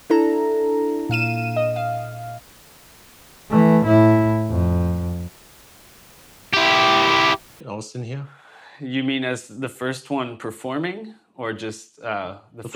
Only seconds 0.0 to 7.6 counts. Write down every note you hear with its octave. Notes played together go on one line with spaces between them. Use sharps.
D4 E4 A4 A#5
A#2 F5 D#7 E7
D#5
F5
E3 A3
A2 E4
F2
E4 G4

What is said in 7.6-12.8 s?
Austin here? You mean as the first one performing, or just uh, the, the first?